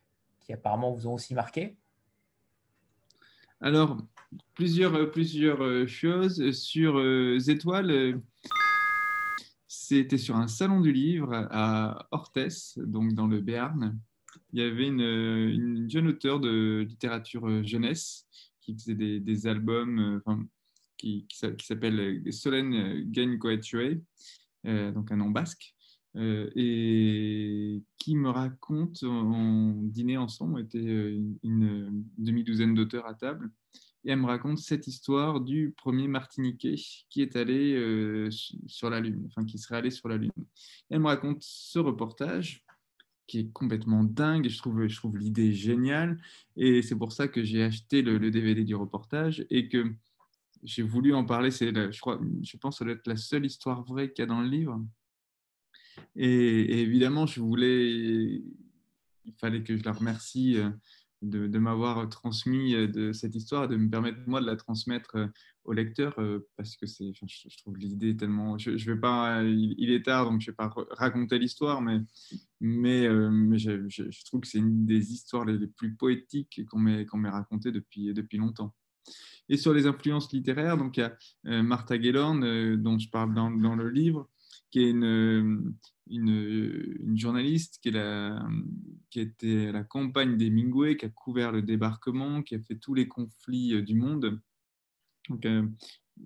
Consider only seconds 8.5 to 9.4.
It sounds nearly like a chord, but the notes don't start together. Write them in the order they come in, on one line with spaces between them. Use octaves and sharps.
D#6 C7 G#6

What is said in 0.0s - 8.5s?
qui apparemment vous ont aussi marqué. Alors, plusieurs, plusieurs choses. Sur Étoiles,